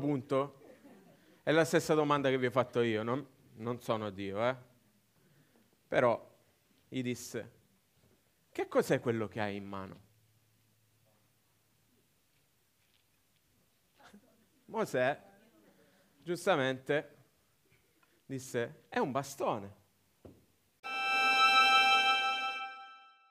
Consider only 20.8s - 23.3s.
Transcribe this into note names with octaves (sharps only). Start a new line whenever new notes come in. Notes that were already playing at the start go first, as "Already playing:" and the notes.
G5 E6